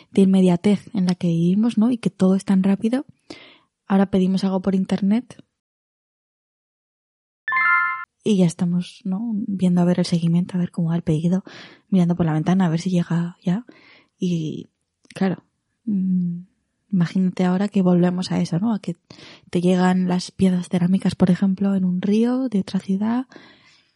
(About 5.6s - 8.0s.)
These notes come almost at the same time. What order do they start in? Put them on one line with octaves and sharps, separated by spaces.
A6 C6 C7 E6 F6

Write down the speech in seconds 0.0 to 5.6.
de inmediatez en la que vivimos, ¿no? Y que todo es tan rápido. Ahora pedimos algo por internet